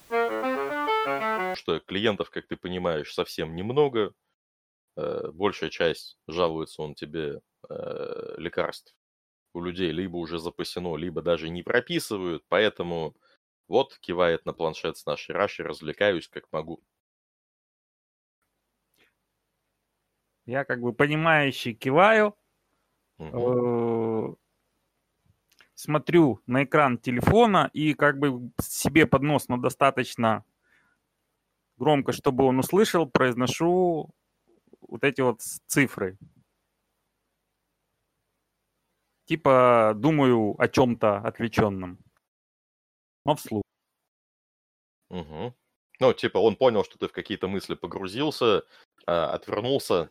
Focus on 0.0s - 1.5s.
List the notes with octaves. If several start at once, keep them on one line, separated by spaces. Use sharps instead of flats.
A#3
A2
C4
C#3
D4
A4
C#3
A3
F#3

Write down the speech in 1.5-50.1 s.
что клиентов, как ты понимаешь, совсем немного. Э, большая часть жалуется он тебе э, лекарств у людей либо уже запасено, либо даже не прописывают, поэтому вот кивает на планшет с нашей Раши, развлекаюсь как могу. Я как бы понимающий киваю, Мгм. смотрю на экран телефона и как бы себе под нос, но достаточно громко, чтобы он услышал, произношу вот эти вот цифры. Типа думаю о чем-то отвлеченном. Но вслух. Мгм. Ну, типа, он понял, что ты в какие-то мысли погрузился, э, отвернулся,